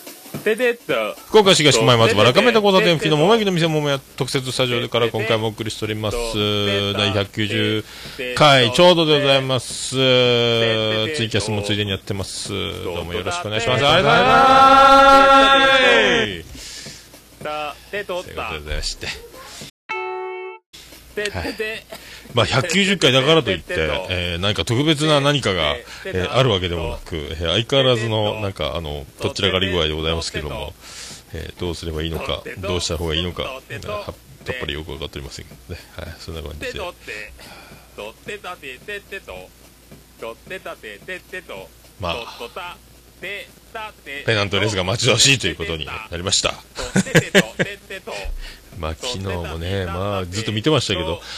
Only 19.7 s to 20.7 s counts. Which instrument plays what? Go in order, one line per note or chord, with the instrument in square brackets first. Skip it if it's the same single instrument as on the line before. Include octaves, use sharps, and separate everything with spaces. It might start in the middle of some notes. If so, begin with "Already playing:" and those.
[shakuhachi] F#4 [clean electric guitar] A4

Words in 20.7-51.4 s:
ててて、まあ、190回だからといって、えー、何か特別な何かが、えーあるわけでもなく、えー相変わらずの、なんか、あの、どちらかり具合でございますけれども、えーどうすればいいのか、どうした方がいいのか、えーはやっぱりよくわかっておりませんけどね。はい、そんな感じで。まあペナントレースが待ち遠しいということになりました。まあ、昨日もね、まあ、ずっと見てましたけど、